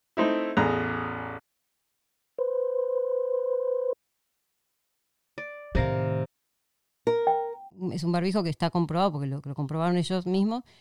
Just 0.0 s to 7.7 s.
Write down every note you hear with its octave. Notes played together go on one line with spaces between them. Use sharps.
A3 C4 D#4 E4
A1 E2 G#4 A#5
B4 C5
D5
A2 C3 D#3 A#4 F5
A#4
G5